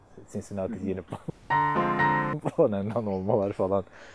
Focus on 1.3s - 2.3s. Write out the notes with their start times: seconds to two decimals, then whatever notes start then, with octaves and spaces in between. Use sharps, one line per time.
1.50 D3 A#5 A#6
1.75 F3 G#3 C4 F4
1.99 D3 A#5 A#6